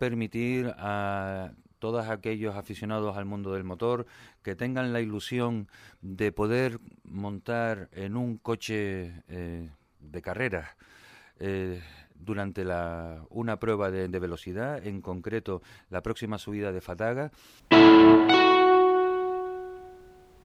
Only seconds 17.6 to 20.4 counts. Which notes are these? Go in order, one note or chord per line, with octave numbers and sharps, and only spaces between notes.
E4 A4 E5 F#5
F#4 F#5